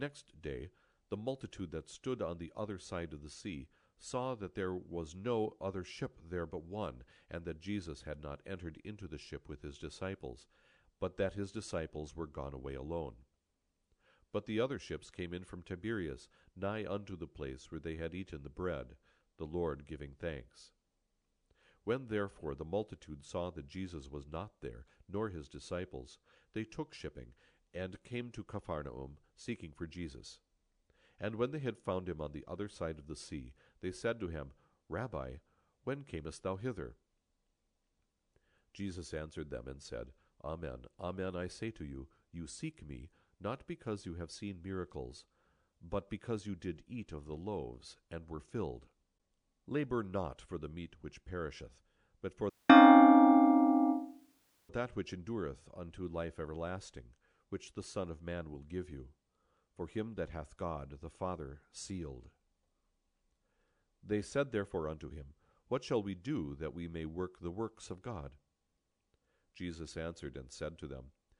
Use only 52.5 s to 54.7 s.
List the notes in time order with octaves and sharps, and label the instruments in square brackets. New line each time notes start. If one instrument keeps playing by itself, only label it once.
[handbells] C4 C#4 D#4 F5 D6